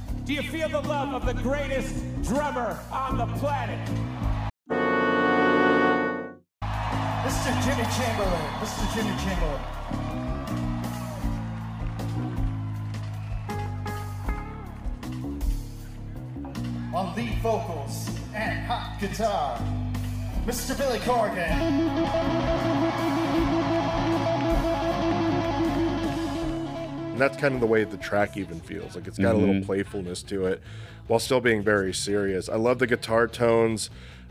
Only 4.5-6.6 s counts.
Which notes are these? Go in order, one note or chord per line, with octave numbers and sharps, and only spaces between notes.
F#2 D3 F3 B3 D4 F#4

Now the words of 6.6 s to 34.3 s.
Mr. Jimmy Chamberlin. Mr. Jimmy Chamberlin. on lead vocals and hot guitar, Mr. Billy Corgan. And that's kind of the way the track even feels. Like it's got a little Mhm. playfulness to it while still being very serious. I love the guitar tones.